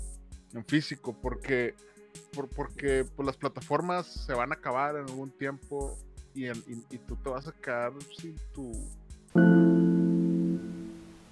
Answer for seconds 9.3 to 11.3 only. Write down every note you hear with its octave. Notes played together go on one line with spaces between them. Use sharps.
F3 A3 C4 E4 F#6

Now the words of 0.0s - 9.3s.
en físico, porque, por- porque pues, las plataformas se van a acabar en algún tiempo y, el- y- y tú te vas a quedar sin tu,